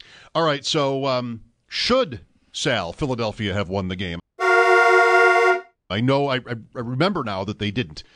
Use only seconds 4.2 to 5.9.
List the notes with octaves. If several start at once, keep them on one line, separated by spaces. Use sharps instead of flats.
F#4 A#4 F5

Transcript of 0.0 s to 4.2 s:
All right, so um, should Sal Philadelphia have won the game?